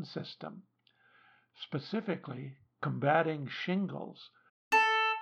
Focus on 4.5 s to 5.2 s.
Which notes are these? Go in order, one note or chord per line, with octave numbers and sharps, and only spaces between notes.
A4